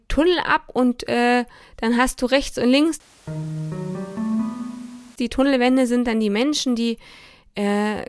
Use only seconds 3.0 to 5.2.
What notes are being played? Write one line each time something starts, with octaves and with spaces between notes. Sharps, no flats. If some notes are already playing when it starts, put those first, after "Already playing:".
D#3
F#3
G3
A3
B3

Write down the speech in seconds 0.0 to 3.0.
Tunnel ab und äh, dann hast du rechts und links,